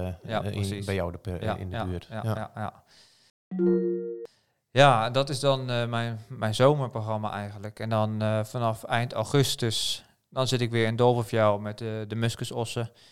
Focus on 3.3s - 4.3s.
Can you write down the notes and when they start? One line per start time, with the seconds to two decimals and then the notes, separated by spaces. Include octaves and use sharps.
3.51 F#3
3.59 F4
3.66 A#4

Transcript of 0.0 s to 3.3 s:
Ja, eh, in, bij jou de, in de buurt. Ja, ja. Ja,